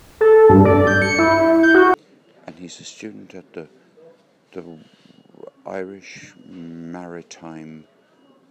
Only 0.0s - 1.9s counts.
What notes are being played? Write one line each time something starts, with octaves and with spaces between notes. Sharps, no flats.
A4
G2
D5
G6
C#7
E4
G6
F#4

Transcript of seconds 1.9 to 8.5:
And he's a student at the, the Irish Maritime